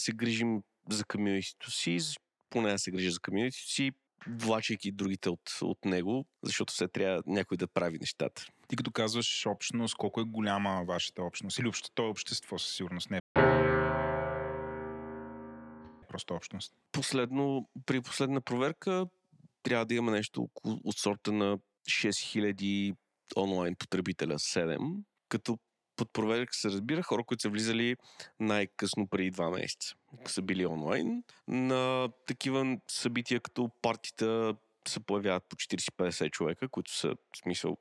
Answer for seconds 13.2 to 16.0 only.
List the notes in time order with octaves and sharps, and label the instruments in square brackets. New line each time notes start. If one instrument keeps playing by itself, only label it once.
[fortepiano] D#2 C3